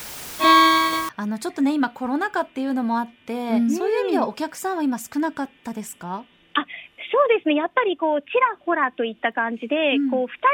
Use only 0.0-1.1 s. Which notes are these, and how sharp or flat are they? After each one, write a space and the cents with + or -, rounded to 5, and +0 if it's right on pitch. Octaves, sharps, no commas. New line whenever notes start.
E4 -35 C#6 +0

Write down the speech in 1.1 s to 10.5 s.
あのちょっとね今コロナ禍っていうのもあって、んそういう意味ではお客さんは今少なかったですか？そうですね。やっぱりこう、ちらほらといった感じで、うんこう、二